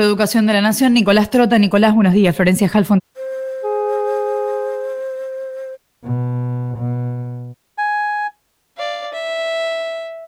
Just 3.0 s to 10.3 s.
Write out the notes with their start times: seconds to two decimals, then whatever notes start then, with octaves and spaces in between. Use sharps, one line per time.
3.17 C5
3.64 G#4
6.04 B2
6.78 B2
7.78 G#5
8.77 D5 F5
9.12 E5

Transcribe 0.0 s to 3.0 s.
de Educación de la Nación, Nicolás Trota. Nicolás, buenos días. Florencia Halfon